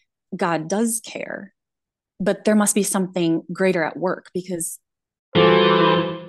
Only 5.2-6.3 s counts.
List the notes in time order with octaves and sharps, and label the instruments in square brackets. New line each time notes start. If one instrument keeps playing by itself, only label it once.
[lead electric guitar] E3 [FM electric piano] G3 D6 A6 [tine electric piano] F4 F#4 A4 [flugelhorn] C5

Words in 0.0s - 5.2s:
God does care, but there must be something greater at work because